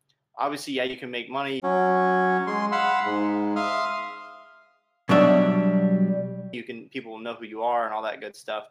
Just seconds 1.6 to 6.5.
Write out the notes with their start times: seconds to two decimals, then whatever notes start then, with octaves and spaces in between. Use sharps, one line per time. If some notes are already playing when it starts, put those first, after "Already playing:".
1.63 F#3 C#4
2.47 G#3 C6
2.72 F5 F#5 B5 C6 E6
3.06 G#2 G#3
3.56 E5 F5 C6 D#6 F6
5.09 B2 F#3 G3 D4 E5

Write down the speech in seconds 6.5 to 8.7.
You can people will know who you are and all that good stuff.